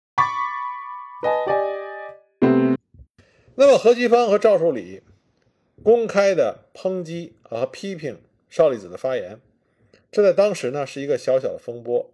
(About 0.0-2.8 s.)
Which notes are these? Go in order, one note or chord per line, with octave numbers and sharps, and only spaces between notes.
B5 C#6 D6 A6 B6
B4 D#5 G#5 A5
G4 D5 D#5 G#5
C3 A3 B3 C4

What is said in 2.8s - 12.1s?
那么何其芳和赵树理。公开的抨击和批评邵力子的发言，这在当时呢是一个小小的风波。